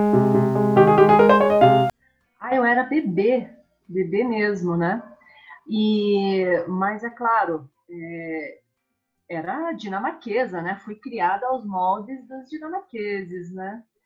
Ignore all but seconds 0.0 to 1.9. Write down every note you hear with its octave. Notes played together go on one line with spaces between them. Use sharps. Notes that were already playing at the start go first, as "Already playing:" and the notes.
Already playing: G#3
C3
C3
G#3
D#3 G4
G#4
G#3 G4
G#4
G#3 A#4
C5
G#3 C#5
D#5
C3 F5